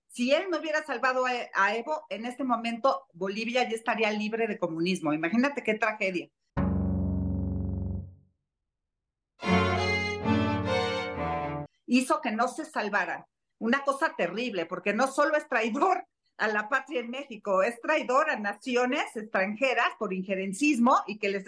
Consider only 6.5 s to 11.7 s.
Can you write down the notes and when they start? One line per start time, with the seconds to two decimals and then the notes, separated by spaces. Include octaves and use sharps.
6.57 C#2 F#2
9.42 F#2 F#3 A3 F4 F5
9.77 G#4 C7
10.22 F#2 A2 A3 D4
10.64 D4 A#4 C5 F#5
11.15 E2 D3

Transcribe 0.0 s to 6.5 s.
Si él no hubiera salvado a Evo, en este momento Bolivia ya estaría libre de comunismo. Imagínate qué tragedia.